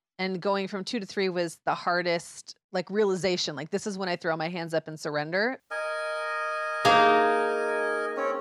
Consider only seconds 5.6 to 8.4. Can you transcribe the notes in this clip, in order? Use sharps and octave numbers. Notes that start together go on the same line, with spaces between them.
A#4 D#5 G#5
A#3 D#4 G#4
C4 C#4 C#5